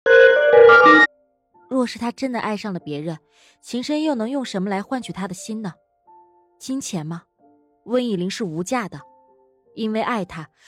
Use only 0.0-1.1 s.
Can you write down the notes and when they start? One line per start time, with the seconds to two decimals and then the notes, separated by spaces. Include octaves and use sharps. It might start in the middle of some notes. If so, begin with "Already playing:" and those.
0.06 A#4 C5 F#6 G#6
0.36 D5
0.53 A#4 B4 G#5
0.69 D6 F6
0.86 D#4 A#6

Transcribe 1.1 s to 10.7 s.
若是他真的爱上了别人，秦深又能用什么来换取他的心呢？金钱吗？温以玲是无价的，因为爱他，